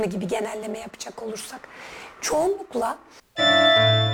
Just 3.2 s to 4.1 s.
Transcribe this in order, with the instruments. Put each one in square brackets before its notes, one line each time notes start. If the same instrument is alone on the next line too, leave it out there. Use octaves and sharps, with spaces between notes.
[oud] F#2 D4 E4 [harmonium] C#5 F5 [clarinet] E5 [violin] A6
[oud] A2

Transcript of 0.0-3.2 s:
gibi genelleme yapacak olursak. Çoğunlukla